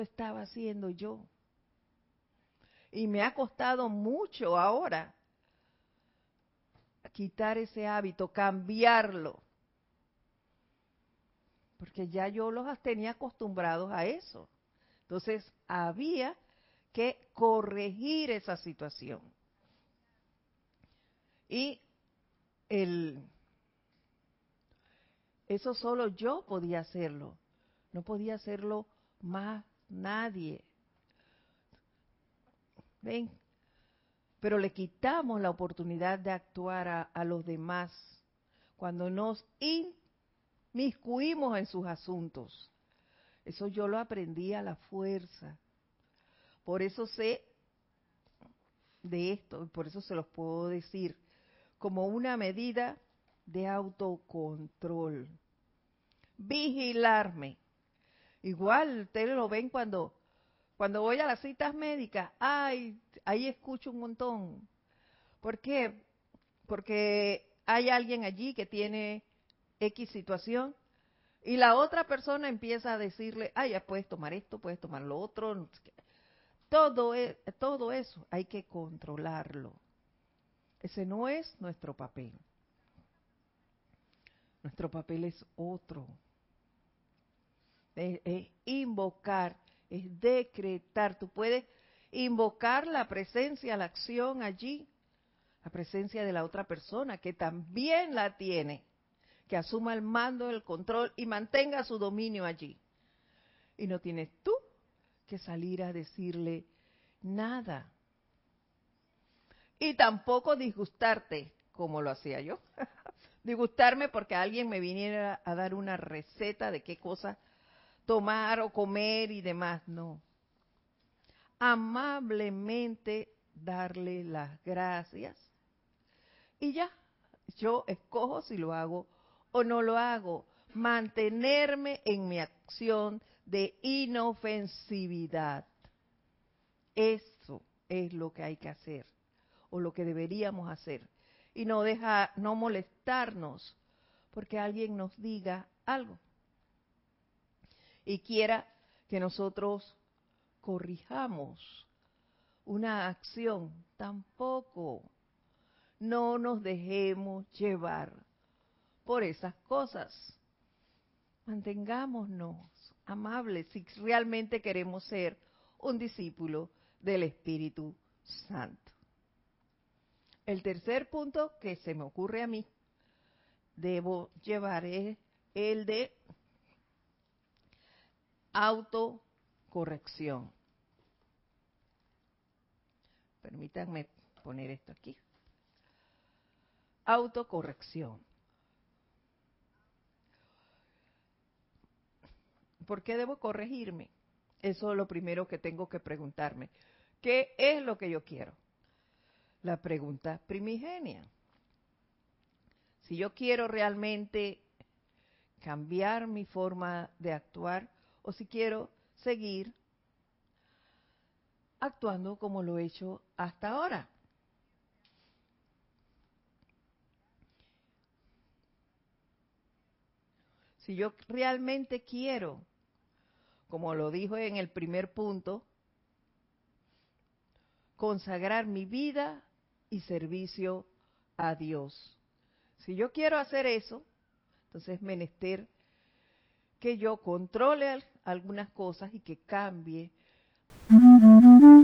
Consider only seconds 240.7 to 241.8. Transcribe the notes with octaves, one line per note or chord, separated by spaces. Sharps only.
A3
B3
A3
B3
D4